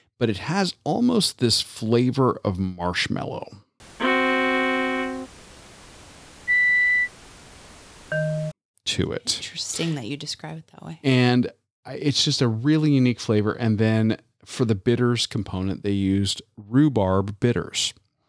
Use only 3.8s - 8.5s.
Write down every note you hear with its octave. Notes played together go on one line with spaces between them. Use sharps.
C4 F#4
B6
D#3